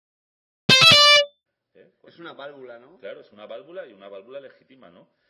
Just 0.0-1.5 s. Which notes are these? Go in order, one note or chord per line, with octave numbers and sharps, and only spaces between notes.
C5
E5
D5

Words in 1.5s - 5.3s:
¿eh? Es una válvula, ¿no? Claro, es una válvula y una válvula legítima, ¿no?